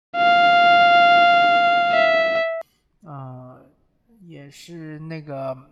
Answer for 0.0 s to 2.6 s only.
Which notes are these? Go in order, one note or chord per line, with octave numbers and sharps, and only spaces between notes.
F5
E5